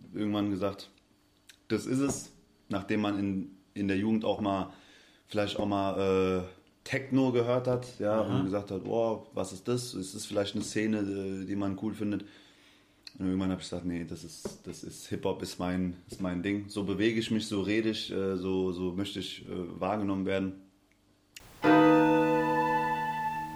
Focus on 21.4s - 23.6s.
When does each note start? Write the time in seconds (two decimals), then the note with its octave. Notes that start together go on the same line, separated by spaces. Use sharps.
21.64 D#3 A#3 D#4 B4 A5